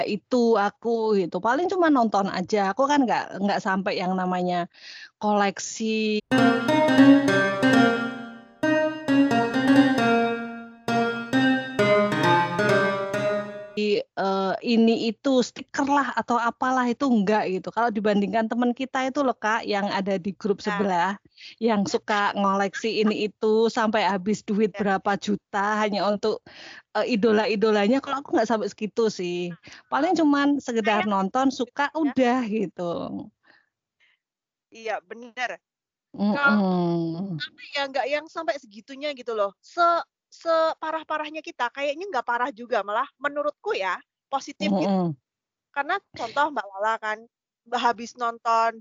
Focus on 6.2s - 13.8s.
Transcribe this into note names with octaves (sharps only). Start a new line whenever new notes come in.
C4
A#3
D#4
C4
C#4
G3
C4
A#3
D#4
C#4
A#3
C4
C#4
C4
A#3
A#3
C4
G#3
D#3
F3
G#3
G3
G#3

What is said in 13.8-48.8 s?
eh, ini itu stiker lah atau apalah itu enggak gitu. Kalau dibandingkan teman kita itu loh Kak yang ada di grup Nah. sebelah yang suka ngoleksi ini itu sampai habis duit Ya. berapa juta hanya untuk eh, idola-idolanya. Kalau aku nggak sampai segitu sih. Paling cuman sekedar nonton suka udah gitu. Iya, benar. Mm-mm. Ya nggak yang sampai segitunya gitu loh. Se separah-parahnya kita kayaknya nggak parah juga malah menurutku ya positif gitu. Mm-mm. Karena contoh Mbak Lala kan habis nonton